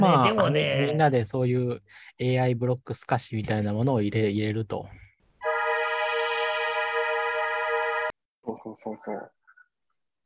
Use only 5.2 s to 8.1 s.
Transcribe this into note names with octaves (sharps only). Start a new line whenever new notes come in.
A#4 D#5 G#5 B5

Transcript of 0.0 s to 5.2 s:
まあ、でもみみんね、なでそういう AI ブロックス可視みたいなものを入れ入れると。